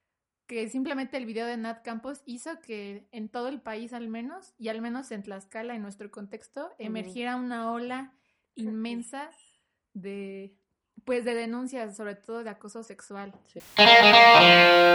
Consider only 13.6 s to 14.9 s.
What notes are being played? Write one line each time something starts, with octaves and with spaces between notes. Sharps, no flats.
G#3
A#3
G#3
A#3
D#3
F3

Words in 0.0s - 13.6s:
que simplemente el video de Nat Campos hizo que en todo el país al menos, y al menos en Tlaxcala, en nuestro contexto, emergiera una ola inmensa de pues de denuncias, sobre todo de acoso sexual, Sí.